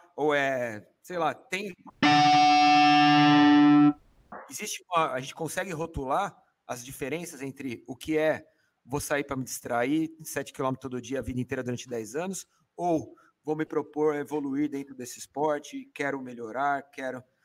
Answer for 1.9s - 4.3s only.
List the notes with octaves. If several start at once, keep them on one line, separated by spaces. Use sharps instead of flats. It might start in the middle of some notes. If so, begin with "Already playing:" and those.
D4 F#5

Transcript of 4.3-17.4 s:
Existe uma. A gente consegue rotular as diferenças entre o que é vou sair para me distrair 7 km todo dia a vida inteira durante 10 anos, ou vou me propor a evoluir dentro desse esporte, quero melhorar, quero.